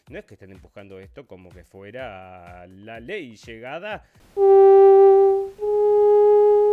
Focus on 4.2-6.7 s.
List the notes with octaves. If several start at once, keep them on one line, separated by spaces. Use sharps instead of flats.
G4
G#4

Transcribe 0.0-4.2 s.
no es que estén empujando esto como que fuera la ley llegada